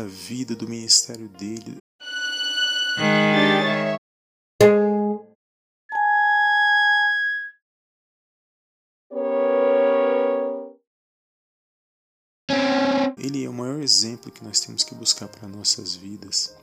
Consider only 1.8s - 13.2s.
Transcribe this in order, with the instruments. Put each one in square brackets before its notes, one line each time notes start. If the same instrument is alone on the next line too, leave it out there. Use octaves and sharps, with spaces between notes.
[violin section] F#6
[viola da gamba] D#3 G#3
[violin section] D4 G4 A6
C#5 E5
[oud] G#3
[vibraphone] G#5 A5 [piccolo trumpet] G#6
[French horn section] B3 C#4 G4 A#4 B4 C#5
[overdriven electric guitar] C4 C#4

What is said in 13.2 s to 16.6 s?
Ele é o maior exemplo que nós temos que buscar para nossas vidas.